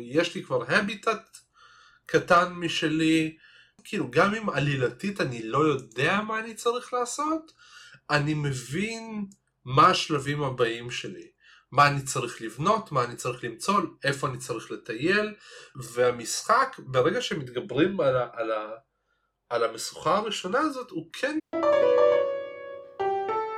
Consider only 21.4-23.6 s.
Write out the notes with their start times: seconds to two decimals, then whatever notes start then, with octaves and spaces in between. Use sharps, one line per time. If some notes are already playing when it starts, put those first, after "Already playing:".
21.53 E4
21.63 D5
21.72 C#5
21.82 B4
21.98 D5
22.12 C#5
23.00 G4
23.28 A4